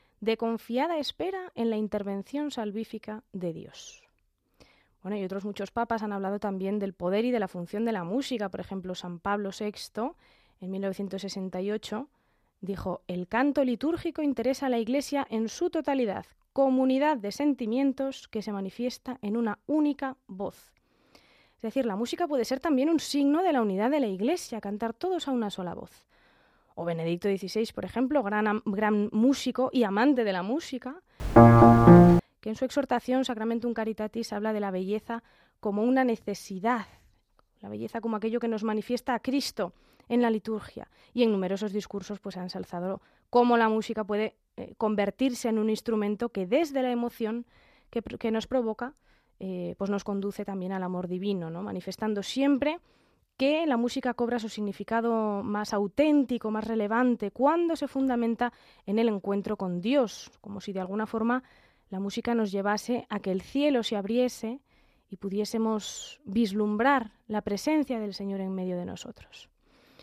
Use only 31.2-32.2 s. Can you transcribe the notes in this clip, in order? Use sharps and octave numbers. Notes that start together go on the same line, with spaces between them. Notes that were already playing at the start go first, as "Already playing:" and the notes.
A#2
A#2
F3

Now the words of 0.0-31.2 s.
de confiada espera en la intervención salvífica de Dios. Bueno, y otros muchos papas han hablado también del poder y de la función de la música, por ejemplo, San Pablo VI en 1968 Dijo, el canto litúrgico interesa a la Iglesia en su totalidad, comunidad de sentimientos que se manifiesta en una única voz. Es decir, la música puede ser también un signo de la unidad de la Iglesia, cantar todos a una sola voz. O Benedicto XVI, por ejemplo, gran, músico y amante de la música,